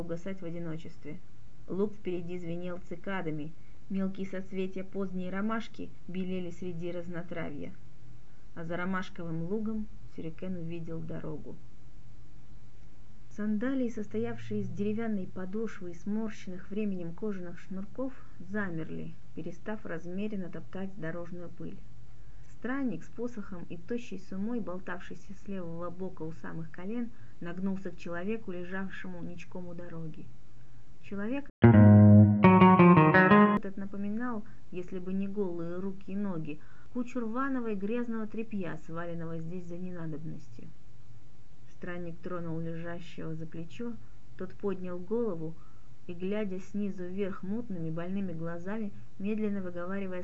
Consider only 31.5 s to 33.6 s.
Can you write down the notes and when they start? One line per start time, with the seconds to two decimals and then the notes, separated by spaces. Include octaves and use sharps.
31.64 A#2
31.74 G#2
32.44 F#3
32.61 F#3
32.79 F3
32.97 D#3
33.14 F#3
33.31 G#3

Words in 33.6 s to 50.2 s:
этот напоминал, если бы не голые руки и ноги, кучу рваного и грязного тряпья, сваленного здесь за ненадобностью. Странник тронул лежащего за плечо, тот поднял голову и, глядя снизу вверх мутными больными глазами, медленно выговаривая